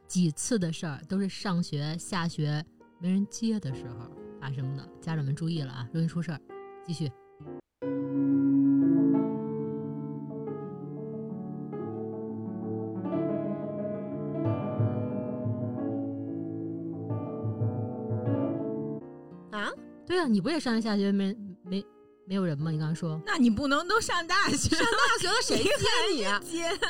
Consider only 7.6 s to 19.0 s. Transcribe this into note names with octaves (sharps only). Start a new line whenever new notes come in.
C#3 B4
C#3
C#3
C#3
C#3
C#3
E3
A3
A3 A4
D3
D3
D3
D3
D3
D3
A3
D3 G#4
F#3
D3
A3
A3
F#3
D3
D3
G#4
A2 F#4
A3
A3
A2
F#3
A2
A3
F#3
D4
D3 E4
G#3
G#3
G#3
G#3
G#3
D3
D3
E4
B2 D4
G#3
B2
B2
G#3
G#3
B2
B2
A2 C#4
A2
A2
E3
A2
E3
E3
A2
B2 D4
A3
B2
B2
B2
A3
B2
B3
B2 C#4
D4
D3 E4
A3
D3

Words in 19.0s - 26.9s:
啊，对啊，你不也上学下学没没没有人吗？你刚刚说那你不能都上大学，上大学了谁接你啊？接